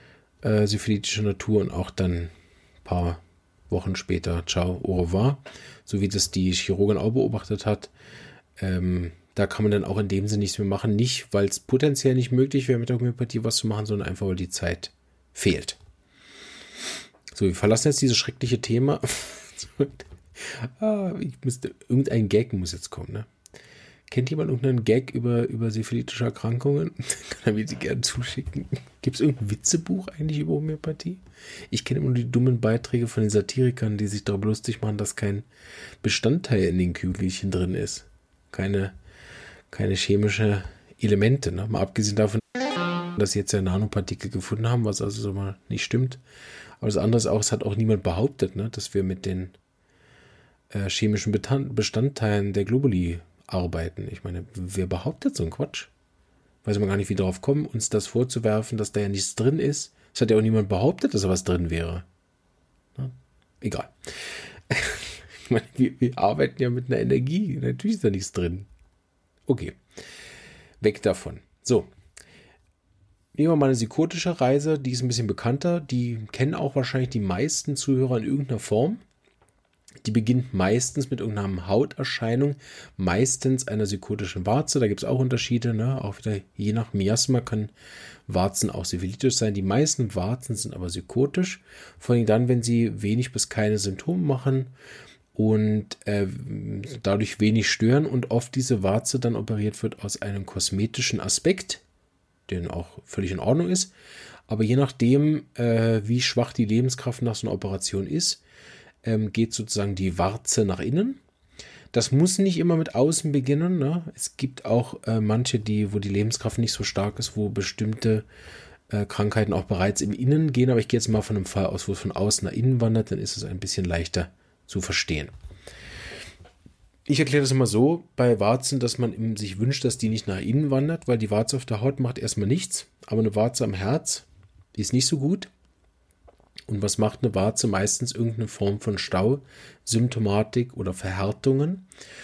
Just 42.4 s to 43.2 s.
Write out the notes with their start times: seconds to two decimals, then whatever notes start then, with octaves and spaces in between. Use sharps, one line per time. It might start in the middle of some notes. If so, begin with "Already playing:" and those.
42.55 B3
42.60 C4
42.65 D4
42.71 G#4
42.76 F3